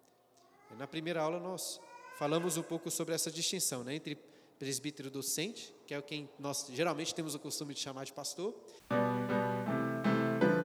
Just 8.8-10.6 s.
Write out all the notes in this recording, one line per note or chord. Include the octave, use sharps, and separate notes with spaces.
B2 G3 B3 D5
B2 G3 B3
C3 E3 A3
C3 E3 A3
D3 F3 B4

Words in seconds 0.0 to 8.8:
Na primeira aula nós falamos um pouco sobre essa distinção né, entre presbítero docente, que é quem nós geralmente temos o costume de chamar de pastor,